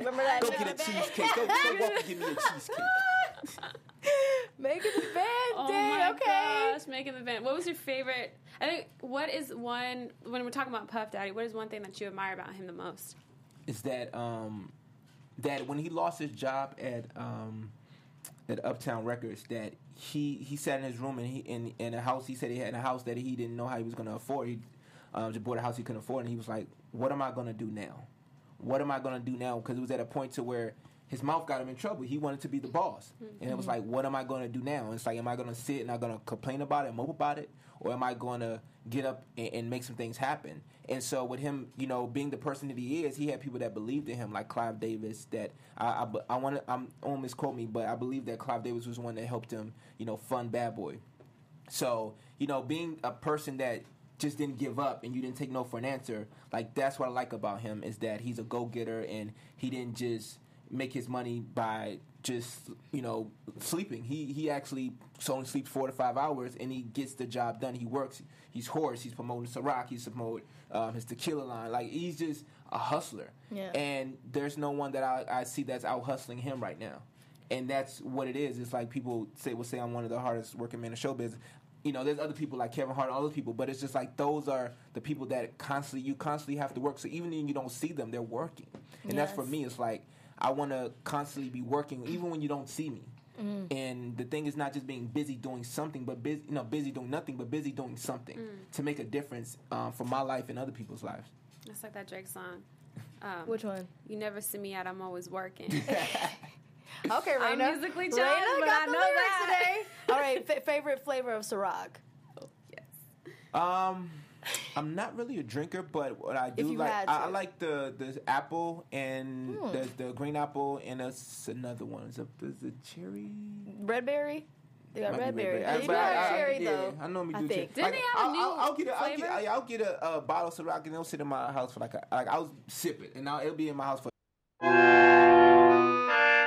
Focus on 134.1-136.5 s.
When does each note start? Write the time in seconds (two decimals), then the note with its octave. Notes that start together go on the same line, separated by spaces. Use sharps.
134.62 B2 F4 C5 G#5
135.69 B3
136.08 A#3 D4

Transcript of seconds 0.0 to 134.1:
Remember that? Go get a cheesecake. Go, go walk and give me a cheesecake. Making the band Oh day. my okay. gosh, making the band. What was your favorite? I think. What is one when we're talking about Puff Daddy? What is one thing that you admire about him the most? Is that um that when he lost his job at um at Uptown Records that he he sat in his room and he in in a house he said he had a house that he didn't know how he was going to afford. He um, just bought a house he couldn't afford, and he was like, "What am I gonna do now? What am I gonna do now?" Because it was at a point to where his mouth got him in trouble. He wanted to be the boss, and it was like, "What am I gonna do now?" And it's like, "Am I gonna sit and I'm gonna complain about it, mope about it, or am I gonna get up and, and make some things happen?" And so with him, you know, being the person that he is, he had people that believed in him, like Clive Davis. That I I, I want to I'm won't misquote me, but I believe that Clive Davis was one that helped him, you know, fund Bad Boy. So, you know, being a person that just didn't give up and you didn't take no for an answer, like that's what I like about him is that he's a go getter and he didn't just make his money by just, you know, sleeping. He he actually only sleeps four to five hours and he gets the job done. He works. He's horse. He's promoting Ciroc. He's promoting um, his tequila line. Like he's just a hustler. Yeah. And there's no one that I, I see that's out hustling him right now and that's what it is. It's like people say will say I'm one of the hardest working men in show business. You know, there's other people like Kevin Hart, all those people, but it's just like those are the people that constantly you constantly have to work. So even when you don't see them, they're working, and that's for me. It's like I want to constantly be working, even when you don't see me. And the thing is not just being busy doing something, but busy, you know, busy doing nothing, but busy doing something to make a difference um, for my life and other people's lives. It's like that Drake song. Um, Which one? You never see me out. I'm always working. Okay, I'm Raina. musically Raina challenged, but got I the know lyrics that. today. All right, fa- favorite flavor of Ciroc. Oh, yes. Um, I'm not really a drinker, but what I do like, I. I like the the apple and Hmm. the the green apple and it's another one. Is it is it cherry? Red berry. They got Might be red berry. berry. They But do I- cherry yeah, though. I normally I do think. cherry. Didn't they have a I'll, new I'll, I'll get a, I'll flavor? get I- I'll get a, a bottle of Ciroc and it'll sit in my house for like a, like I'll sip it and now it'll be in my house for